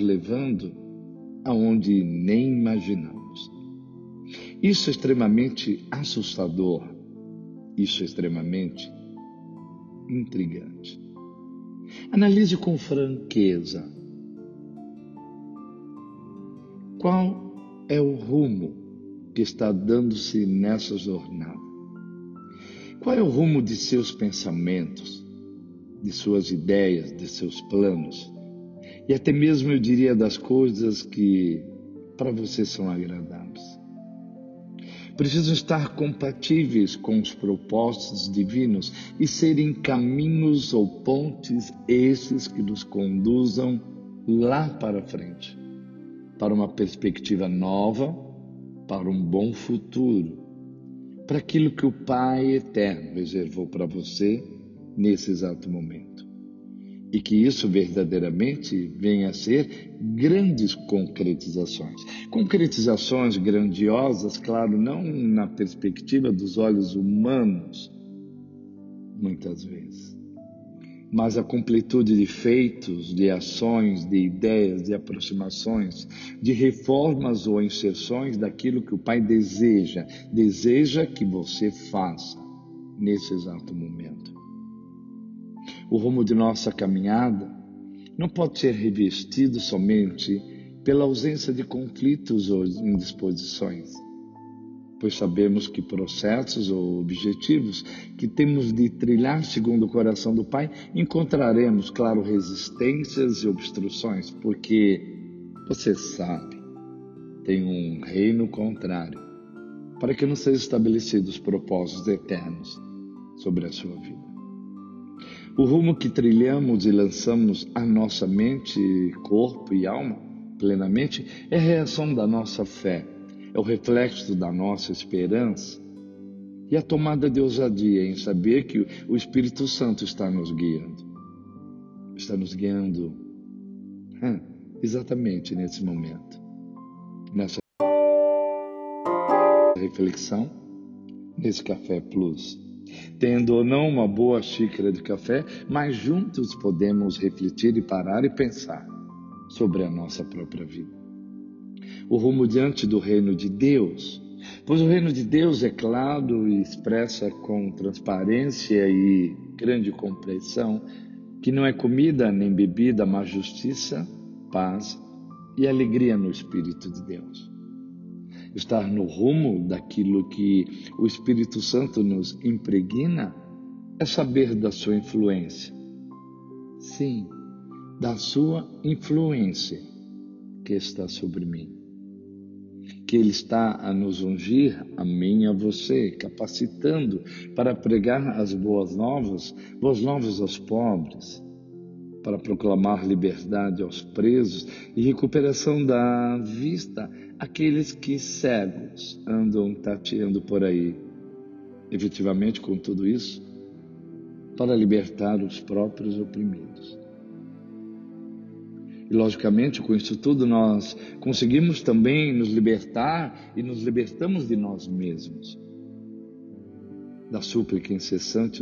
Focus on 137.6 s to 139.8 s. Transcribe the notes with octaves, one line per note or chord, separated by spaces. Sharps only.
D4 G4 D5
F3 F4 D#5 B5
D4 G4 G#4 D5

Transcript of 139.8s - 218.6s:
reflexão, nesse Café Plus. Tendo ou não uma boa xícara de café, mas juntos podemos refletir e parar e pensar sobre a nossa própria vida. O rumo diante do reino de Deus Pois o reino de Deus é claro e expressa com transparência e grande compreensão que não é comida nem bebida, mas justiça, paz e alegria no Espírito de Deus. Estar no rumo daquilo que o Espírito Santo nos impregna é saber da sua influência. Sim, da sua influência que está sobre mim. Que Ele está a nos ungir, a mim a você, capacitando para pregar as boas novas, boas novas aos pobres, para proclamar liberdade aos presos e recuperação da vista àqueles que cegos andam tateando por aí. Efetivamente, com tudo isso, para libertar os próprios oprimidos. E, logicamente, com isso tudo, nós conseguimos também nos libertar e nos libertamos de nós mesmos, da súplica incessante